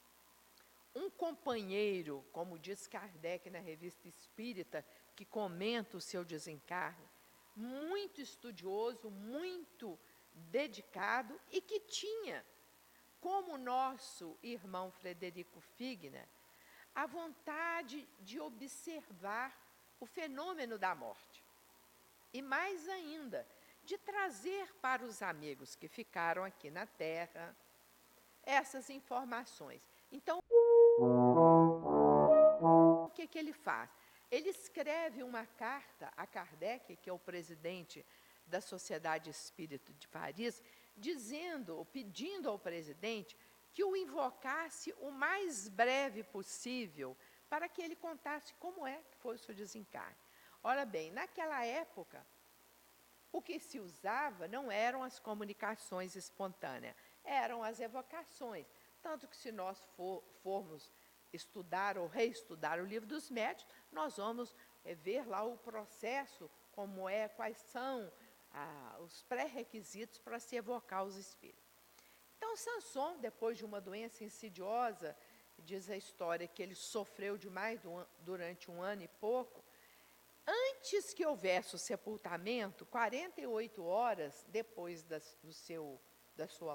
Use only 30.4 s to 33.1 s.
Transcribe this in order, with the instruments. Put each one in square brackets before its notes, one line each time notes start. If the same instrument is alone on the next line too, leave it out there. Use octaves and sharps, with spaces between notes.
[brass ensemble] A#4
B2
E3
D2
D#5
E3